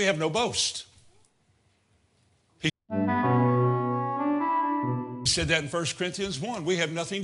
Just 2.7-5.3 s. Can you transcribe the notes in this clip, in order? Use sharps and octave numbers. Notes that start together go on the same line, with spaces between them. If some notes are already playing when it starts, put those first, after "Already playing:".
G2 A3
B3
B2 C#4
C#4
D4
E4
D4
B2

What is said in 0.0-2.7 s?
have no boast. He